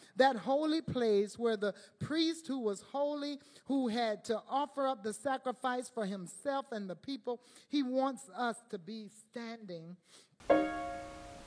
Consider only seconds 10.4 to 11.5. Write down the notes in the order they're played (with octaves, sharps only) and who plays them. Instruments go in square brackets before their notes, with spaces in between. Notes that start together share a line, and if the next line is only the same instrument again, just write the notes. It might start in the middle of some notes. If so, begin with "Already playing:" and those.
[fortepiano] D#4 C#5 F5